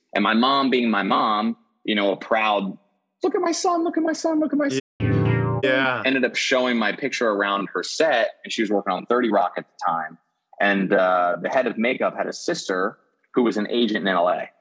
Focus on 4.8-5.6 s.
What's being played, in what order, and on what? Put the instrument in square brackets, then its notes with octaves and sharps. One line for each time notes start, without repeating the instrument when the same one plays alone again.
[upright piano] F2 D3 G3 B3 D#4 [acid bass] A2
[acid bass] A#2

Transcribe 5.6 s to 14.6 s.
Yeah. Ended up showing my picture around her set, and she was working on 30 Rock at the time. And uh, the head of makeup had a sister who was an agent in LA,